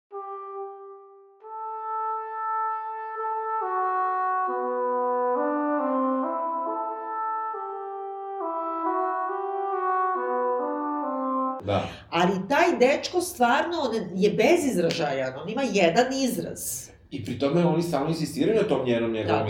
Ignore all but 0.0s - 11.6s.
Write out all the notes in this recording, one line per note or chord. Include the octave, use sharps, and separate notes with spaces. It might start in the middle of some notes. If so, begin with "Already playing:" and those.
G4
A4
A4
F#4
B3
D4
C4
E4
A4
G4
E4
F#4
G4
F#4
B3
D4
C4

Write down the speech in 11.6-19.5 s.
Da. Ali taj dečko stvarno on je bezizražajan, on ima jedan izraz. I pri tome oni stalno insistiraju na tom njenom njegovom Da.